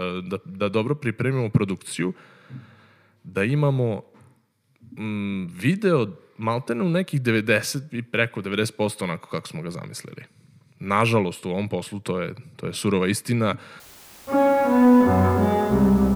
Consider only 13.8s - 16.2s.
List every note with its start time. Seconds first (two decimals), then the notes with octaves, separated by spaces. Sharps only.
14.29 C#4
14.67 B3
15.04 F#2
15.38 G#3
15.70 C2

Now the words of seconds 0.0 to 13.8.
da, da dobro pripremimo produkciju, da imamo mm, video maltene u nekih 90 i preko 90% onako kako smo ga zamislili. Nažalost, u ovom poslu to je, to je surova istina.